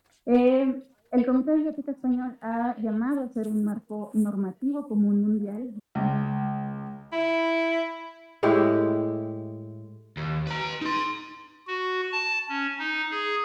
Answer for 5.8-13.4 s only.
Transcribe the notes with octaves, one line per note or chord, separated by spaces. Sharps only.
C#2
E4
A2 G#3 E4 G4
D#2
B4 A#5
D#4 C6
F#4
A5
C#4
D#4
G#4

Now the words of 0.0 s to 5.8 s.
Eh, el Comité de Bioética Español ha llamado a ser un marco normativo común mundial